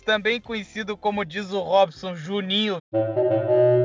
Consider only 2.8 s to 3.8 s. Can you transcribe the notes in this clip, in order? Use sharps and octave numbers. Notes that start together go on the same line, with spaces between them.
A2
B2
A2
B2